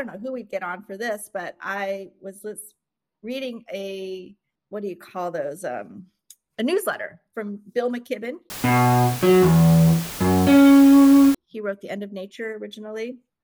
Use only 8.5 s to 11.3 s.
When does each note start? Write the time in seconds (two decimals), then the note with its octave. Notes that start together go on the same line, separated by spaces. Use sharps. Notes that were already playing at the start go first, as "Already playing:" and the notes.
8.64 B2
9.23 F#3
9.42 E2
10.21 F#2
10.47 C#4